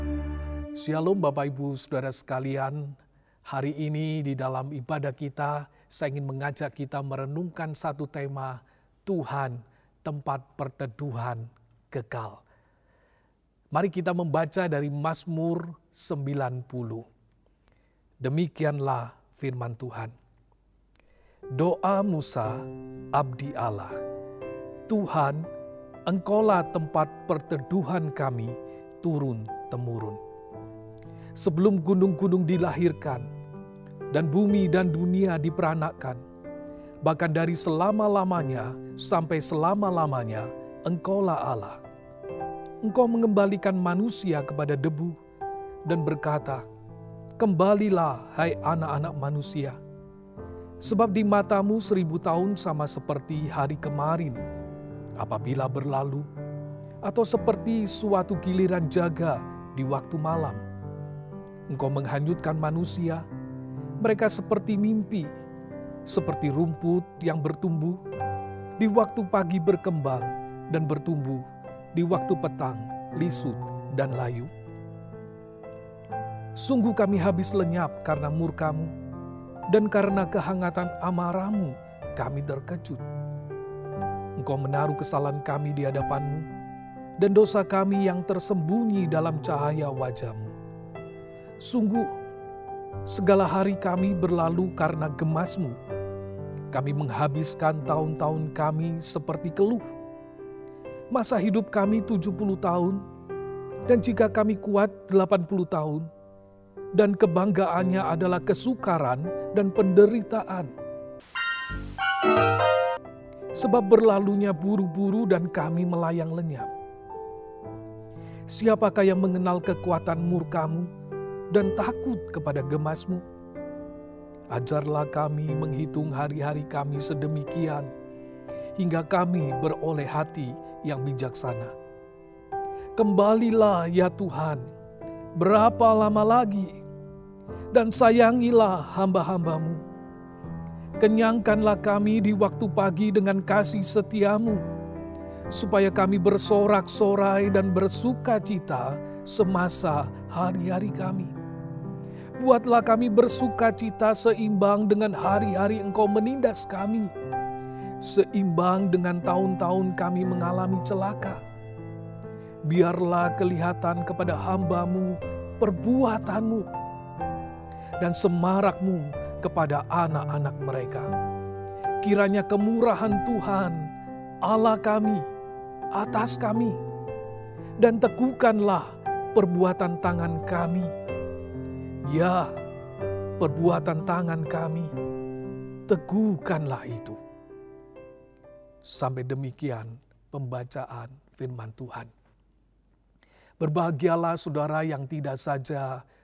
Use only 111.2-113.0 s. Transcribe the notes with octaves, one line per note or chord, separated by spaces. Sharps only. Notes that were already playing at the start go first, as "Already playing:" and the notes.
C6 F6 G6 A#6
G1
G5 C#6 F6 F#6
A3 D#4 F#4 E5
G#2 A#4 E5 G5 D#6 F6
C5 D#5 F5 A#5 F6 G6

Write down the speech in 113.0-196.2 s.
Sebab berlalunya buru-buru dan kami melayang lenyap. Siapakah yang mengenal kekuatan murkamu dan takut kepada gemasmu. Ajarlah kami menghitung hari-hari kami sedemikian, hingga kami beroleh hati yang bijaksana. Kembalilah ya Tuhan, berapa lama lagi? Dan sayangilah hamba-hambamu. Kenyangkanlah kami di waktu pagi dengan kasih setiamu, supaya kami bersorak-sorai dan bersuka cita semasa hari-hari kami Buatlah kami bersuka cita seimbang dengan hari-hari Engkau menindas kami. Seimbang dengan tahun-tahun kami mengalami celaka. Biarlah kelihatan kepada hambamu perbuatanmu dan semarakmu kepada anak-anak mereka. Kiranya kemurahan Tuhan, Allah kami, atas kami, dan teguhkanlah perbuatan tangan kami Ya, perbuatan tangan kami, teguhkanlah itu. Sampai demikian pembacaan firman Tuhan. Berbahagialah saudara yang tidak saja